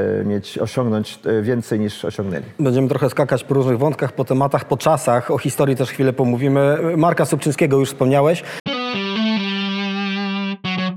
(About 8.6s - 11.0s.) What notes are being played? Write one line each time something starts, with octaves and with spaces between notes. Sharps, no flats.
C#4
B3
G3
A3
G3
F#3
F#3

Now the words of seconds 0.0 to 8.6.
e, mieć, osiągnąć e, więcej niż osiągnęli. Będziemy trochę skakać po różnych wątkach, po tematach, po czasach. O historii też chwilę pomówimy. Marka Sobczyńskiego już wspomniałeś.